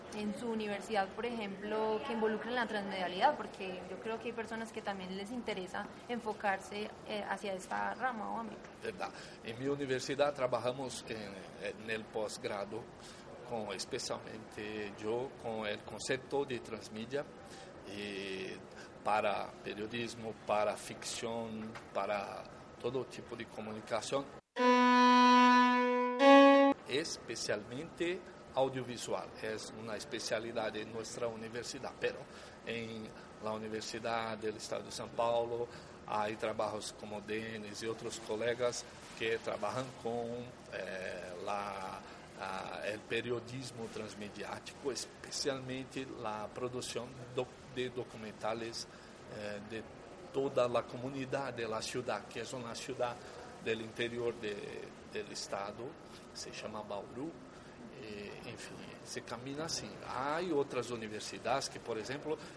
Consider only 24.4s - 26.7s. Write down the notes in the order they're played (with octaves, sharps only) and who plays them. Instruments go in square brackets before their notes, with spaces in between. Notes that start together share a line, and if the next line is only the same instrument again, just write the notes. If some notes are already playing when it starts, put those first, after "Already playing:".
[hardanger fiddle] B3
C#4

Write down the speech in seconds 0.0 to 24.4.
en su universidad, por ejemplo, que involucren la transmedialidad, porque yo creo que hay personas que también les interesa enfocarse eh, hacia esta rama o ámbito. Verdad. En mi universidad trabajamos en, en el posgrado, con, especialmente yo, con el concepto de transmedia. Eh, para periodismo, para ficción, para todo tipo de comunicación,